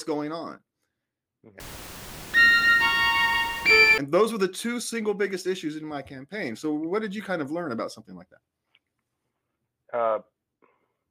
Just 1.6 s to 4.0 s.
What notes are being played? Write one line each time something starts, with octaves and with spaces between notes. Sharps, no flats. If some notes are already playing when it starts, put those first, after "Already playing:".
F6 A#6
A#5 C#6
A4 D7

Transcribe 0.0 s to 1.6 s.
going on. Mm-hmm.